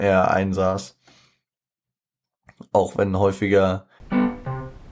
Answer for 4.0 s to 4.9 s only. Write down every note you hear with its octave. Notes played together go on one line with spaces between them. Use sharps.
G3 B3
C3